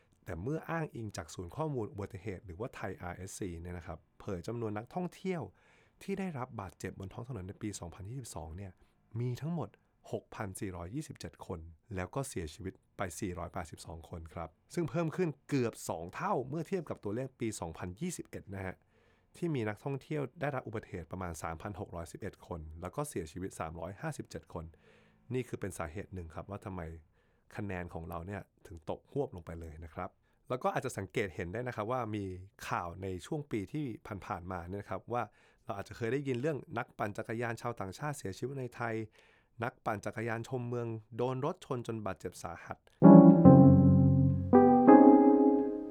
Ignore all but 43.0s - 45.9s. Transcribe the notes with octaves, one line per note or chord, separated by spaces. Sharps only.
E3 F3 G3 C#4 D4 E4
F#2 C#3 C4
B3 G4
C4 C#4 D#4 G#4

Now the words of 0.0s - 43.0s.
แต่เมื่ออ้างอิงจากศูนย์ข้อมูลอุบัติเหตุหรือว่าไทย RSC เนี่ยนะครับเผยจำนวนนักท่องเที่ยว ที่ได้รับบาดเจ็บบนท้องถนนในปี 2022 เนี่ย มีทั้งหมด 6,427 คน แล้วก็เสียชีวิตไป 482 คนครับ ซึ่งเพิ่มขึ้นเกือบ 2 เท่าเมื่อเทียบกับตัวเลขปี 2021 นะฮะ ที่มีนักท่องเที่ยวได้รับอุบัติเหตุประมาณ 3,611 คน แล้วก็เสียชีวิต 357 คน นี่คือเป็นสาเหตุหนึ่งครับว่าทำไมคะแนนของเราเนี่ยถึงตกหวบลงไปเลยนะครับแล้วก็อาจจะสังเกตเห็นได้นะครับว่ามีข่าวในช่วงปีที่ผ่านๆมาเนี่ยครับว่าเราอาจจะเคยได้ยินเรื่องนักปั่นจักรยานชาวต่างชาติเสียชีวิตในไทยนักปั่นจักรยานชมเมือง โดนรถชนจนบาดเจ็บสาหัส